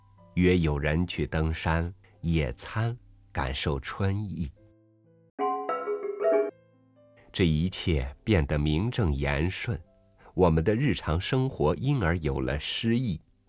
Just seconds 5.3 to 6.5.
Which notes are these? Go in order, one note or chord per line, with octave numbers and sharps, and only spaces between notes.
C#4 G#4 F5 F#5 G#5 C6
F4 B4 F5 G5 E6
G#4
G4
G#4 A#4 B4 E5
D4 D#4 G4 G#4 G#5 C#6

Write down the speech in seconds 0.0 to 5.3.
约友人去登山野餐，感受春意。